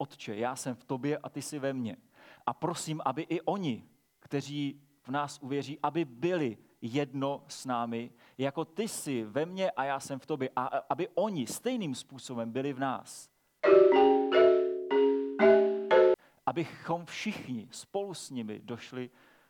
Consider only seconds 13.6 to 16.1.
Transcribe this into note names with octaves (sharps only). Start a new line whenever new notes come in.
E4 F#4 G4 B4 D5 D#5
C#4 G#4 G5
F#4 A4 B4 D#5 E5
C#4 G#4
A3 D4 G4 D#5 E5 G#5
F#4 A4 B4 C5 D#5 A5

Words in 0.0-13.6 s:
Otče, já jsem v tobě a ty jsi ve mně. A prosím, aby i oni, kteří v nás uvěří, aby byli jedno s námi, jako ty jsi ve mně a já jsem v tobě. A aby oni stejným způsobem byli v nás.